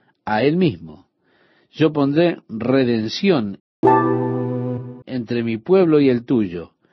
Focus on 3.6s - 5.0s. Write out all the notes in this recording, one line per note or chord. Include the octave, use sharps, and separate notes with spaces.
B2 E4 G4 A5